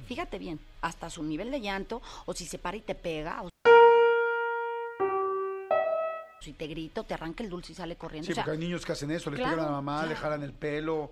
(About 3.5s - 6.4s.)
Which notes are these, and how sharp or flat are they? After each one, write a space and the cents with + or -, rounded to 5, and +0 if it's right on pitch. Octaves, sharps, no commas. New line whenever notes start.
A#4 +5
G4 -30
E5 -35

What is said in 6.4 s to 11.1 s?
si te grita, o te arranca el dulce y sale corriendo. Sí, O sea, porque hay niños que hacen eso, le claro, pegan a la mamá, le jalan el pelo.